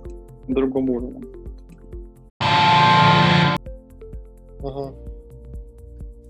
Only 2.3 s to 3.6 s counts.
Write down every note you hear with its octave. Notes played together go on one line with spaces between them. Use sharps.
D3 F3